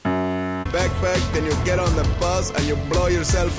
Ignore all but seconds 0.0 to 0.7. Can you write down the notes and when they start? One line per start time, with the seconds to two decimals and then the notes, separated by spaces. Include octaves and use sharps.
0.05 F#2